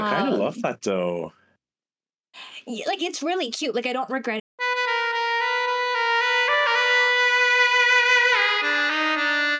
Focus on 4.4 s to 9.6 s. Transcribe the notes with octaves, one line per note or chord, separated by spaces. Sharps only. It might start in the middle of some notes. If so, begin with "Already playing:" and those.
B4
B4
A#4
A#4
B4
B4
A#4
B4
D5
A#4
B4
G#4
D4
D#4
D4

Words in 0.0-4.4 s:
kind of Um, love that though. Like it's really cute. Like I don't regret